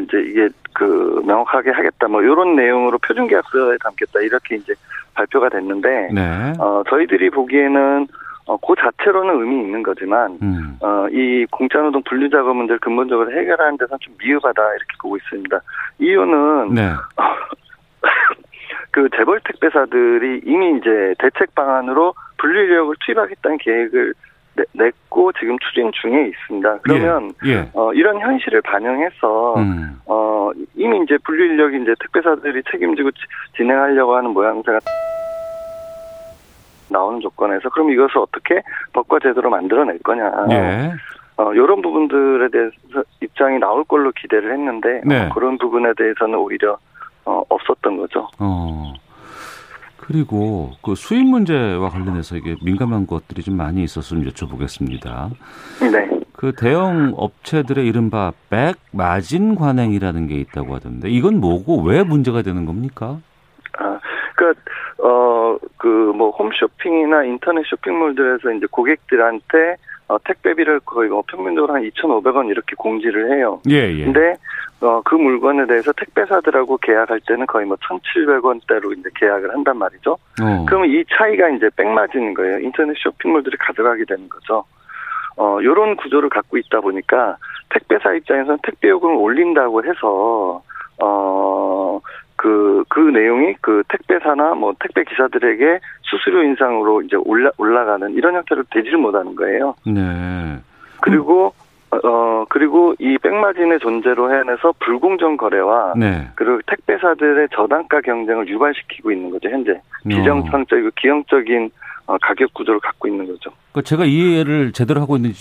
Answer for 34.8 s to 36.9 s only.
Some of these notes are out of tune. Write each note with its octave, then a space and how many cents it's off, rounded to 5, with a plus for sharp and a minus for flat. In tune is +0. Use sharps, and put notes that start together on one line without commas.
E5 -5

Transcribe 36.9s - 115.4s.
나오는 조건에서 그럼 이것을 어떻게 법과 제도로 만들어낼 거냐. 예. 어, 이런 부분들에 대해서 입장이 나올 걸로 기대를 했는데 네. 어, 그런 부분에 대해서는 오히려 어, 없었던 거죠. 어. 그리고 그 수입 문제와 관련해서 이게 민감한 것들이 좀 많이 있었으면 여쭤보겠습니다. 네. 그 대형 업체들의 이른바 백 마진 관행이라는 게 있다고 하던데 이건 뭐고 왜 문제가 되는 겁니까? 아, 그, 어, 그, 뭐, 홈쇼핑이나 인터넷 쇼핑몰들에서 이제 고객들한테 어, 택배비를 거의 뭐 평균적으로 한 2,500원 이렇게 공지를 해요. 예, 예. 근데, 어, 그 물건에 대해서 택배사들하고 계약할 때는 거의 뭐 1,700원대로 이제 계약을 한단 말이죠. 어. 그러면 이 차이가 이제 백마진인 거예요. 인터넷 쇼핑몰들이 가져가게 되는 거죠. 어, 요런 구조를 갖고 있다 보니까 택배사 입장에서는 택배 요금을 올린다고 해서, 어, 그, 그 내용이 그 택배사나 뭐 택배 기사들에게 수수료 인상으로 이제 올라, 올라가는 이런 형태로 되지를 못하는 거예요. 네. 그리고, 어, 그리고 이 백마진의 존재로 해내서 불공정 거래와 네. 그리고 택배사들의 저단가 경쟁을 유발시키고 있는 거죠, 현재. 어. 비정상적이고 기형적인 어, 가격 구조를 갖고 있는 거죠. 그 제가 이해를 제대로 하고 있는지